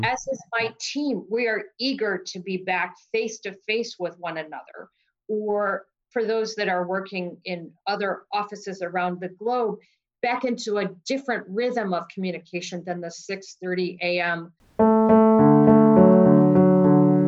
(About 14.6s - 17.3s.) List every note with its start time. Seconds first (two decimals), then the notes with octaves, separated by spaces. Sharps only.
14.79 A3
15.09 A3
15.39 D3
15.67 A3
15.96 F#3
16.26 D3
16.55 F#3
16.84 D3